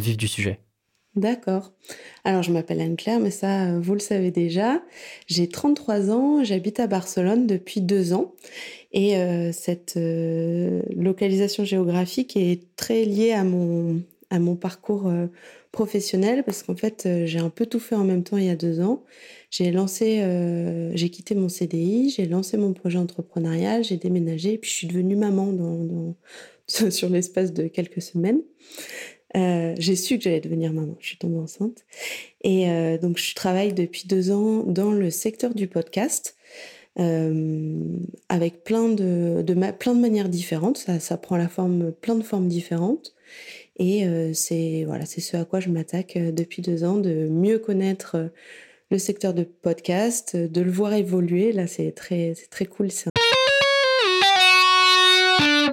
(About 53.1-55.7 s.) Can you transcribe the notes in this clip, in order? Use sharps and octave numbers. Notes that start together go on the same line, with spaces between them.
A#4
C5
C#5
C#5
C5
F#4
G4
F#4
D4